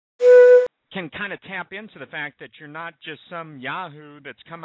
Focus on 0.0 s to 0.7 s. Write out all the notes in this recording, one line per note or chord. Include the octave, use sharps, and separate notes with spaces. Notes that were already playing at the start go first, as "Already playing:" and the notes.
B4